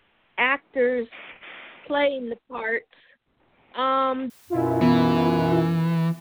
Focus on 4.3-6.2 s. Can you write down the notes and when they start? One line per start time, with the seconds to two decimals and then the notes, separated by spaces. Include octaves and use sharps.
4.50 F#2 B2 E4 F4
4.81 E3 B3